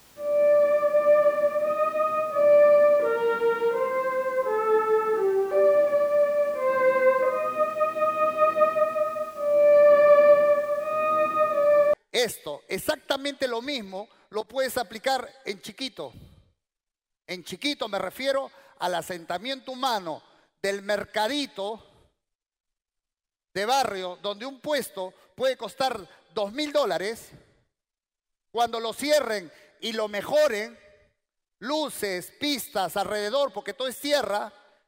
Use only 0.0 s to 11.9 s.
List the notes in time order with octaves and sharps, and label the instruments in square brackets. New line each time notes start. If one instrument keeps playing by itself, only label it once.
[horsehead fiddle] D5
D5
D#5
D5
A#4
C5
A4
G4
D5
D5
C5
D#5
D5
D#5
D5